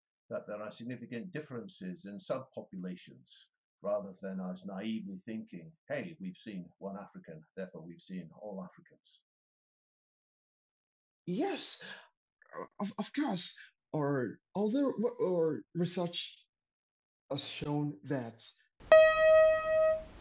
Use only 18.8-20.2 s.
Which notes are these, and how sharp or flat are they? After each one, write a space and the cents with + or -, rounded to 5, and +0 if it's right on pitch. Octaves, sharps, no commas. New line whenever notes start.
D#5 +25